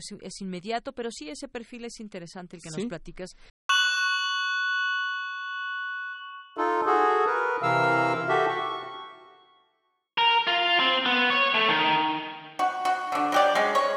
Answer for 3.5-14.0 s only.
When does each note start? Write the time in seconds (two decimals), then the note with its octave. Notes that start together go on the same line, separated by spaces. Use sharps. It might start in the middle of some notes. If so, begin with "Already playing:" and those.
3.69 C#6 F#6 E7 F#7
6.57 D#4 F4 A4
6.86 F#4 G#4 A4
7.26 A#4 B4
7.63 C3 E3 A#4 F5 E6
8.29 F#4 G4 A4 E5
8.49 C#6
10.18 A#4
10.47 F4
10.80 C4
11.06 B3
11.30 C#5
11.54 A3
11.68 D#3
12.59 F#4
12.85 F#4
13.12 D3 D4
13.32 F#3 G4 D5
13.55 G#3 C#4
13.75 C#5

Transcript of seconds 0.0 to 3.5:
Es, es, inmediato, pero sí ese perfil es interesante el que nos platicas